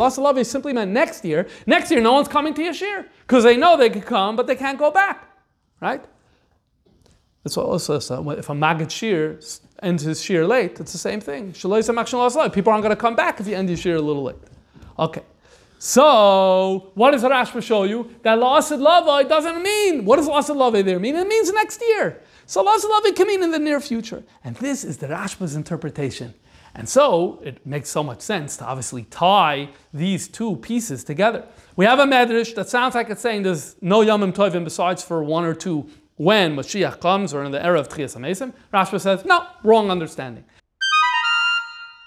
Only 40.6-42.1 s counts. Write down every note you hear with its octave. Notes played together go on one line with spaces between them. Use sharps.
G6
D#6
B5
A#5
F6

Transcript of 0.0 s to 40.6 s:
La'asad simply meant next year. Next year, no one's coming to Yashir because they know they can come, but they can't go back. Right? That's also so if a Magid Shir ends his Shir late, it's the same thing. People aren't going to come back if you end your Shir a little late. Okay. So, what does Rashba show you? That La'asid Lava doesn't mean, what does La'asid Lava there mean? It means next year. So La'asid Lava can mean in the near future. And this is the Rashba's interpretation. And so, it makes so much sense to obviously tie these two pieces together. We have a medrash that sounds like it's saying there's no Yomim Tovim besides for one or two when Mashiach comes or in the era of Tchias HaMesim. Rashba says, no, wrong understanding.